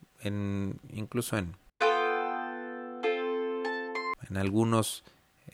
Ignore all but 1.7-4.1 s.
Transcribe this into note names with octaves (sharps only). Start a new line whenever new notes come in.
B3 F4 A4 G5
C4 F4 A4
A5
C6